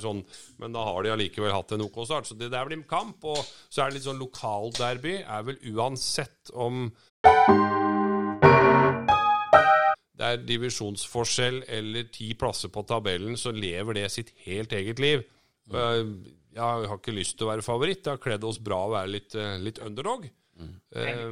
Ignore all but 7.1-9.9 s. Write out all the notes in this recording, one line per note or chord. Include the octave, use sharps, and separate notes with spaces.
A4 F#5 G5 B5
G#2 G4 C6
F#1 C3 A#4 C#6 D7
G#5 D#6
D#5 G5 E6 F#6 G6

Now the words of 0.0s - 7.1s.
sånn. Men da har de allikevel hatt en OK start. Så det der blir kamp. Og så er det litt sånn lokalderby. Er vel uansett om